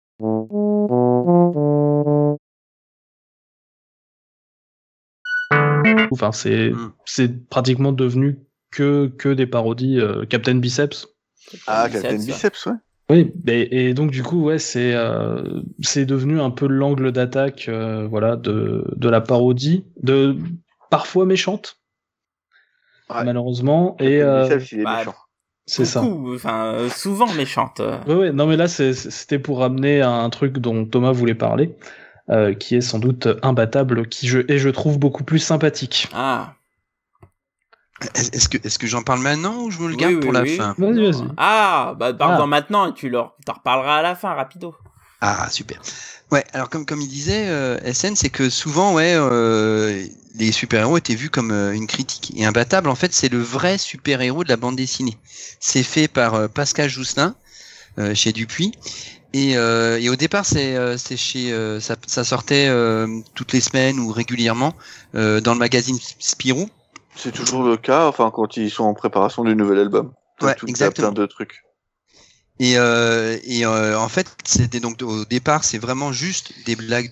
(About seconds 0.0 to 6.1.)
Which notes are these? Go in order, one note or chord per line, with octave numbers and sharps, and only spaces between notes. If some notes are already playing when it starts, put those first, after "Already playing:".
A2
G#3
B2
F3
D3
D3
F#6
D3 E3 G#3 B3
A3 F#4 C5
G#3 C#4 F5